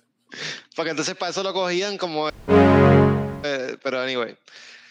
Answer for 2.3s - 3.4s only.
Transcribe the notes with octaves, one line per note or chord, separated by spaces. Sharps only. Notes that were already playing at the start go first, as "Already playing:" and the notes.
F#2 C#3 G#3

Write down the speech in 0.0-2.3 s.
Porque entonces para eso lo cogían como.